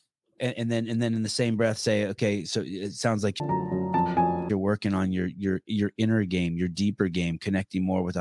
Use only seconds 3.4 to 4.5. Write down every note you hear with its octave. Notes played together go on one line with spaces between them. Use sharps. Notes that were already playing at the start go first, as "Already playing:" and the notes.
Already playing: D3 F3 A5
F#2 A#5
F#2
F2 A5
F2 G#5